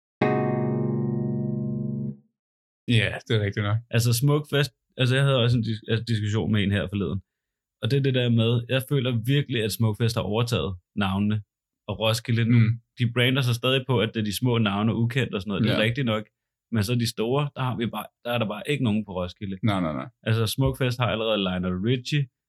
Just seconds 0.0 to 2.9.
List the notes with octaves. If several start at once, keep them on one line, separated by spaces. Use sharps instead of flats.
C#2 A#2 C4 D#4 F#4 G#4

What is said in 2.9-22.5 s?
Ja, det er rigtigt nok. Altså Smukfest, altså jeg havde også en dis- altså, diskussion med en her forleden, og det er det der med, jeg føler virkelig, at Smukfest har overtaget navnene, og Roskilde nu, Mm. de brander sig stadig på, at det er de små navne, ukendt og sådan noget, det er Ja. rigtigt nok, men så de store, der, har vi bare, der er der bare ikke nogen på Roskilde. Nej, nej, nej. Altså Smukfest har allerede Lionel Richie,